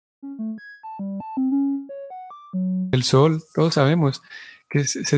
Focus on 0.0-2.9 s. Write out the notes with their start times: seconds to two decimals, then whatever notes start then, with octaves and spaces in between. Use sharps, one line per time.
0.22 C#4
0.39 A3
0.58 G#6
0.83 A5
0.99 G3
1.20 A5
1.37 C4
1.52 C#4
1.89 C#5
2.10 F#5
2.31 D6
2.53 F#3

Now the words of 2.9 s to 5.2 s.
el sol, todos sabemos que se